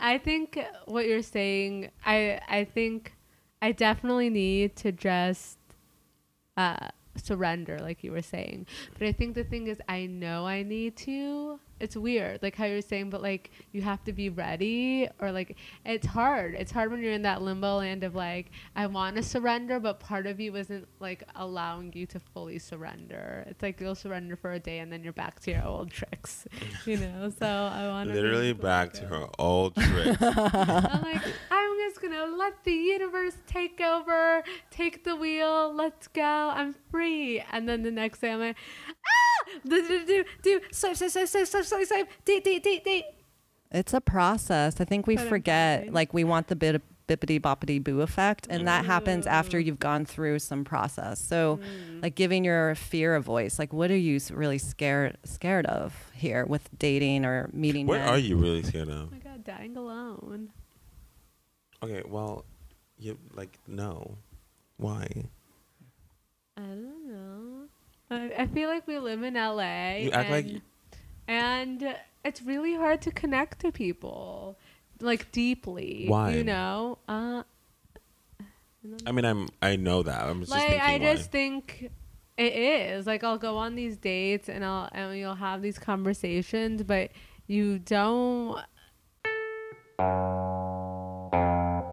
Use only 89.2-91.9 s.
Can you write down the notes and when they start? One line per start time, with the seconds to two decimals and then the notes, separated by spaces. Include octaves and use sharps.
89.25 A4
89.99 F#2
91.33 F2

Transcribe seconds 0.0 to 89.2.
I think what you're saying, I I think I definitely need to just uh surrender like you were saying. But I think the thing is I know I need to. It's weird, like how you're saying, but like you have to be ready or like it's hard. It's hard when you're in that limbo land of like I want to surrender, but part of you isn't like allowing you to fully surrender. It's like you'll surrender for a day and then you're back to your old tricks, you know. So I want Literally back to her old trick. I'm like, I'm just gonna let the universe take over, take the wheel, let's go, I'm free. And then the next day I'm like, ah, do, do, do, do, swipe, swipe, swipe, swipe, swipe, swipe, swipe, date, date, date, date. it's a process. I think we But I'm forget fine. like we want the bit bippity boppity boo effect and that happens after you've gone through some process. So Mm. like giving your fear a voice. Like what are you s- really scared scared of here with dating or meeting what men? are you really scared of? Oh my god, dying alone. Okay, well, you like no. Why? I don't know. I, I feel like we live in LA. You act like and, you- and it's really hard to connect to people, like deeply. Why? You know. Uh, I mean, I'm I know that. I'm just like I why. just think It is like I'll go on these dates and I'll and you'll have these conversations, but you don't